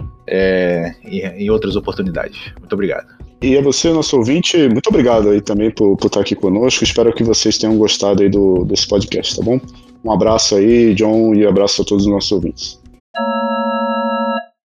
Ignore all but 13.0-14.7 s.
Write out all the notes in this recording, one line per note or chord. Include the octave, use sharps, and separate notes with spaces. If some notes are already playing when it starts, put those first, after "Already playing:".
A3 A#3 C#5 A#5 E6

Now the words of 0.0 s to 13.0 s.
é, em, em outras oportunidades. Muito obrigado. E a você, nosso ouvinte, muito obrigado aí também por, por estar aqui conosco. Espero que vocês tenham gostado aí do, desse podcast, tá bom? Um abraço aí, John, e abraço a todos os nossos ouvintes.